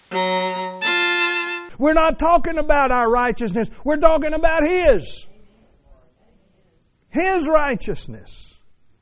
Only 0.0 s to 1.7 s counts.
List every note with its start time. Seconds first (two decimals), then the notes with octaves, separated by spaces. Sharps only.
0.11 F#3 A#5
0.82 F4 A5